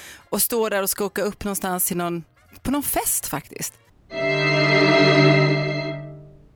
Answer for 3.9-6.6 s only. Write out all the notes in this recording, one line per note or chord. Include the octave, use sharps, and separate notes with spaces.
D3 G3 D#4 E5 C7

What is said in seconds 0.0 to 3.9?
och står där och ska åka upp någonstans till någon, på någon fest faktiskt.